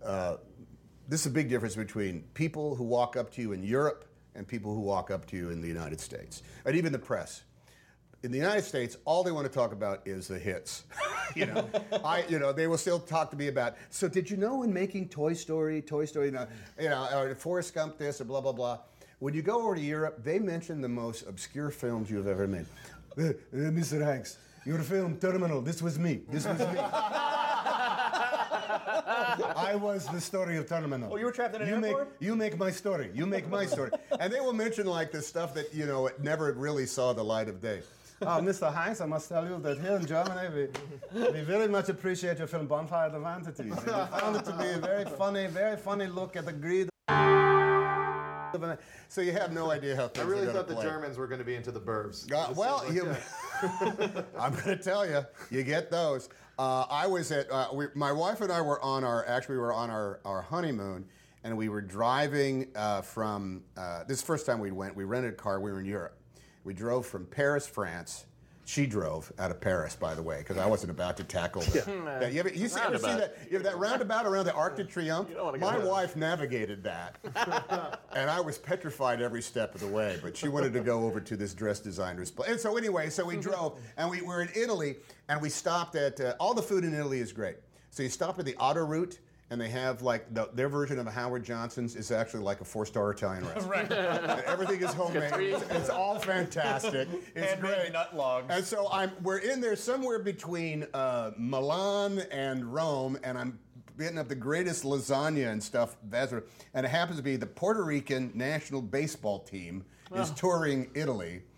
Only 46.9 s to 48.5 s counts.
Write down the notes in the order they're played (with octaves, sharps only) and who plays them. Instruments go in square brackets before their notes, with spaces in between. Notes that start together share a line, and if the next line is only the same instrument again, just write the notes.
[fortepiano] D2 [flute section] G4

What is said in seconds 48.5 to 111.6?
of an. So you have no idea how I really thought going the. Germans were going to be into the burbs. Uh, well, seems you, I'm going to tell you, you get those. Uh, I was at, uh, we, my wife and I were on our, actually, we were on our, our honeymoon, and we were driving uh, from, uh, this first time we went, we rented a car, we were in Europe. We drove from Paris, France. She drove out of Paris, by the way, because I wasn't about to tackle that. Yeah, you ever, you see, ever see that? You that roundabout around the Arc de Triomphe? don't wanna go My there. wife navigated that, and I was petrified every step of the way. But she wanted to go over to this dress designer's place. And so anyway, so we drove, and we were in Italy, and we stopped at uh, all the food in Italy is great. So you stop at the Auto Route. And they have like the, their version of a Howard Johnson's is actually like a four-star Italian restaurant. Right. Everything is homemade. It's, it's all fantastic. It's great. nut logs. And so I'm we're in there somewhere between uh, Milan and Rome, and I'm getting up the greatest lasagna and stuff. And it happens to be the Puerto Rican national baseball team is touring Italy